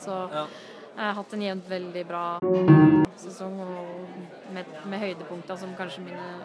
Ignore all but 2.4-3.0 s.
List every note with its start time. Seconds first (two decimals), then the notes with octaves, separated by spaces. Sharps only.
2.42 F#3
2.68 D#3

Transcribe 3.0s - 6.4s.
sesong med, med høydepunkter som kanskje mine